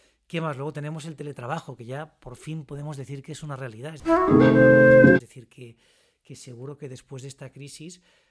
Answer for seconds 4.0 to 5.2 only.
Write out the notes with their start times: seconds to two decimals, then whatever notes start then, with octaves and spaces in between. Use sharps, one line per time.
4.06 E4
4.17 F#4
4.28 C3 D#3 A3 D#4 G#4
4.40 C5
4.53 C5
5.04 C#3 F#3